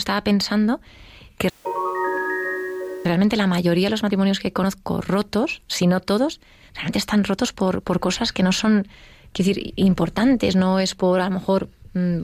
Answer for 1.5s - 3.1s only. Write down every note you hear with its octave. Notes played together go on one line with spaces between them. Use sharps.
F#4 A#4 C#5 A#5
C#6
D#6
A#6
D#4 F#4 C#5 G#6
G#6
A#6
D#4 F#4 C#5 A#6
D#4 A#4 C#5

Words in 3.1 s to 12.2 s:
realmente la mayoría de los matrimonios que conozco rotos, si no todos, realmente están rotos por, por cosas que no son, quiero decir, importantes, no es por a lo mejor, mm,